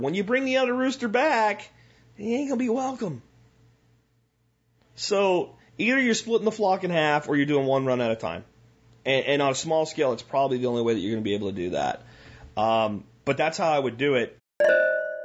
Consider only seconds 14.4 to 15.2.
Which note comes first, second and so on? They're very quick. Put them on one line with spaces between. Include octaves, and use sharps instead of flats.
D5 D#5 C5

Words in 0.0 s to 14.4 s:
When you bring the other rooster back, he ain't gonna be welcome. So either you're splitting the flock in half or you're doing one run at a time. And, and on a small scale, it's probably the only way that you're going to be able to do that. Um, but that's how I would do it.